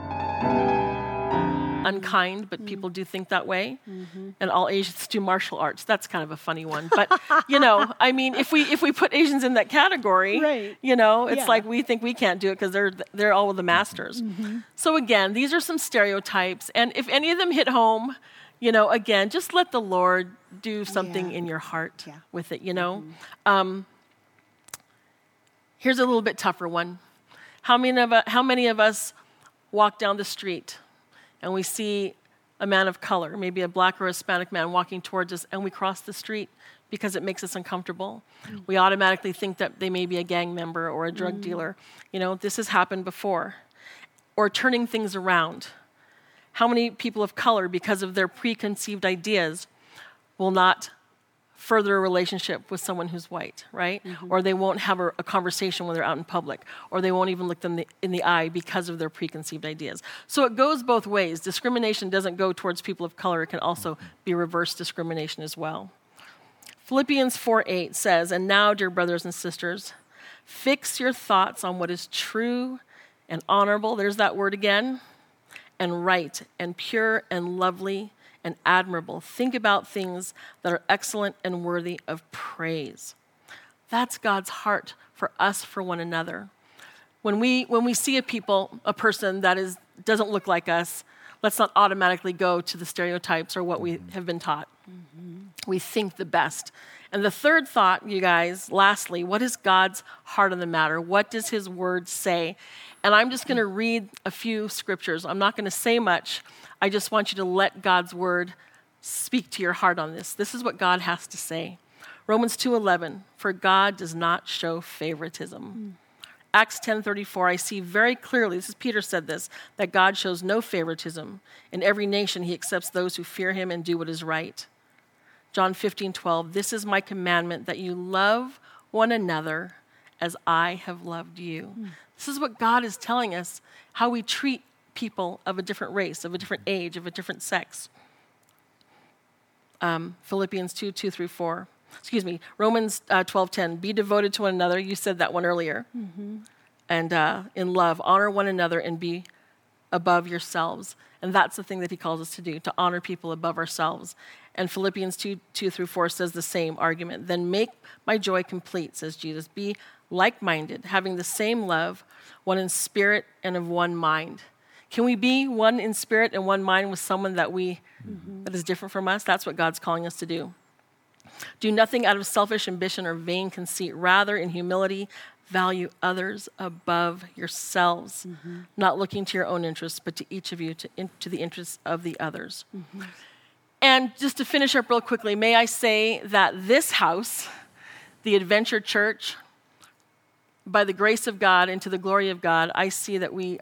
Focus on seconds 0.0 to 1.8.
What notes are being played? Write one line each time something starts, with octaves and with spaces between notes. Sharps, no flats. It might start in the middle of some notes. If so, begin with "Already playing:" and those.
Already playing: F#1 F#2 D#3 A5
G#5
A5
G#5
C#2 B2 G3 B3 E4 A5
G#5
G5
G#5
F2 D3 F3 A#5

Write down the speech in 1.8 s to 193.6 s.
unkind, but mm-hmm. people do think that way. Mm-hmm. And all Asians do martial arts. That's kind of a funny one. But, you know, I mean, if we, if we put Asians in that category, right. you know, it's yeah. like we think we can't do it because they're, they're all the masters. Mm-hmm. So, again, these are some stereotypes. And if any of them hit home, you know, again, just let the Lord do something yeah. in your heart yeah. with it, you know. Mm-hmm. Um, here's a little bit tougher one. How many of, how many of us walk down the street and we see a man of color, maybe a black or Hispanic man walking towards us, and we cross the street because it makes us uncomfortable. Mm. We automatically think that they may be a gang member or a drug mm. dealer. You know, this has happened before. Or turning things around. How many people of color, because of their preconceived ideas, will not further a relationship with someone who's white, right? Mm-hmm. Or they won't have a, a, conversation when they're out in public, or they won't even look them the, in the eye because of their preconceived ideas. So it goes both ways. Discrimination doesn't go towards people of color, it can also be reverse discrimination as well. Philippians 4 8 says, And now, dear brothers and sisters, fix your thoughts on what is true and honorable, there's that word again, and right and pure and lovely and admirable. Think about things that are excellent and worthy of praise. That's God's heart for us, for one another. When we, when we see a people, a person that is, doesn't look like us, let's not automatically go to the stereotypes or what we have been taught. Mm-hmm. We think the best. And the third thought, you guys, lastly, what is God's heart on the matter? What does his word say? And I'm just going to read a few scriptures. I'm not going to say much. I just want you to let God's word speak to your heart on this. This is what God has to say. Romans 2:11 For God does not show favoritism. Mm. Acts 10:34 I see very clearly this is Peter said this that God shows no favoritism in every nation he accepts those who fear him and do what is right. John 15:12 This is my commandment that you love one another as I have loved you. Mm. This is what God is telling us how we treat people of a different race, of a different age, of a different sex. Um, Philippians 2 2 through 4. Excuse me, Romans uh, 12 10. Be devoted to one another. You said that one earlier. Mm-hmm. And uh, in love, honor one another and be above yourselves. And that's the thing that he calls us to do, to honor people above ourselves. And Philippians 2 2 through 4 says the same argument. Then make my joy complete, says Jesus. Be like minded, having the same love, one in spirit and of one mind. Can we be one in spirit and one mind with someone that we mm-hmm. that is different from us? That's what God's calling us to do. Do nothing out of selfish ambition or vain conceit, rather in humility value others above yourselves, mm-hmm. not looking to your own interests, but to each of you, to, in, to the interests of the others. Mm-hmm. And just to finish up real quickly, may I say that this house, the Adventure Church, by the grace of God and to the glory of God, I see that we